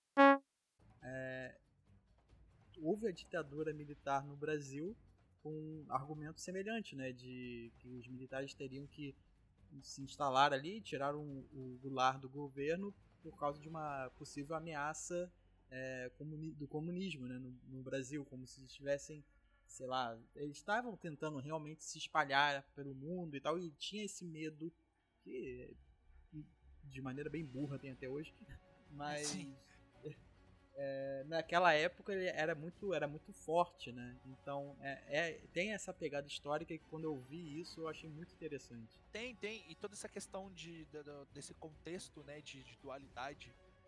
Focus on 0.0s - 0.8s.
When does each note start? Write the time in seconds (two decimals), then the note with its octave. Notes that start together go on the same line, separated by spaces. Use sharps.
0.18 C#4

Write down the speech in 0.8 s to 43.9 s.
é, houve a ditadura militar no Brasil com um argumento semelhante, né, de que os militares teriam que se instalar ali, tirar o Goulart do governo por causa de uma possível ameaça é, comuni- do comunismo né, no, no Brasil, como se estivessem, sei lá, eles estavam tentando realmente se espalhar pelo mundo e tal, e tinha esse medo que de maneira bem burra tem até hoje, mas é, naquela época ele era muito, era muito forte, né? Então é, é- tem essa pegada histórica que quando eu vi isso eu achei muito interessante. Tem, tem. E toda essa questão de, da- da- desse contexto, né, de, de dualidade